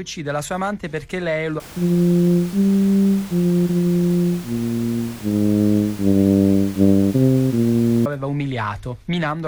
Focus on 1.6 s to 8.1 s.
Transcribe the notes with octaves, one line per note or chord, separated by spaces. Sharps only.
F3
G3
F3
F3
A#2
G#2
G2
G2
C3
A#2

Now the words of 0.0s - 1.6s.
uccide la sua amante perché lei lo